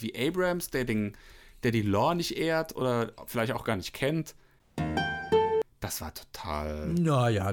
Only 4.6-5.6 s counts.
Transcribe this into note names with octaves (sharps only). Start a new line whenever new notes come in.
D#2
G5
A4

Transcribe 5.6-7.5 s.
Das war total. Naja,